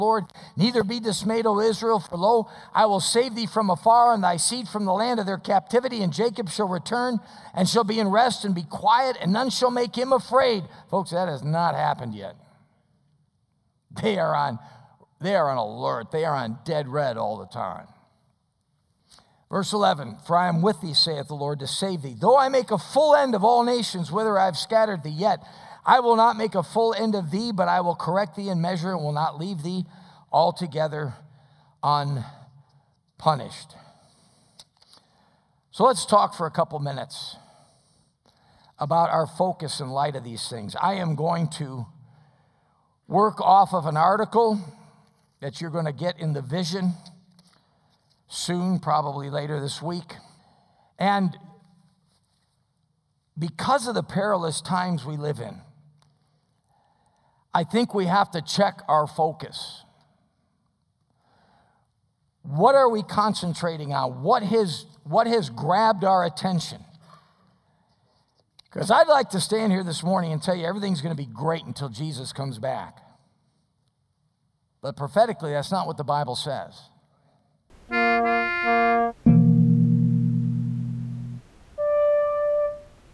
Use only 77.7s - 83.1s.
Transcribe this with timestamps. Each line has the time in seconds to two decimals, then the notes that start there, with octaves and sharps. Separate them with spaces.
77.92 A#3 F4
78.24 F4
78.66 A#3
79.26 B2 E3 F3 A#3
81.78 D5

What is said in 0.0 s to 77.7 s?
Lord, neither be dismayed, O Israel, for lo, I will save thee from afar, and thy seed from the land of their captivity. And Jacob shall return, and shall be in rest, and be quiet, and none shall make him afraid. Folks, that has not happened yet. They are on, they are on alert. They are on dead red all the time. Verse 11, For I am with thee, saith the Lord, to save thee. Though I make a full end of all nations, whither I have scattered thee, yet I will not make a full end of thee, but I will correct thee in measure and will not leave thee altogether unpunished. So let's talk for a couple minutes about our focus in light of these things. I am going to work off of an article that you're going to get in the vision soon, probably later this week. And because of the perilous times we live in, I think we have to check our focus. What are we concentrating on? What has, what has grabbed our attention? Because I'd like to stand here this morning and tell you everything's going to be great until Jesus comes back. But prophetically, that's not what the Bible says.